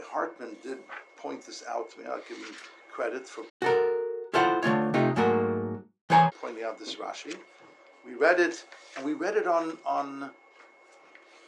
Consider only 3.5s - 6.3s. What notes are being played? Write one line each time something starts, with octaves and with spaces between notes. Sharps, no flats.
F#4 A4 A#4
E4 F4 A4 C5 F5 F#5
D3 A3 F4 C#5
C3 A3 D#4 F4
G#2 F#3 A3 A#3 F#4 A#4
E3 G#4 C5 C#5 G#5 A#5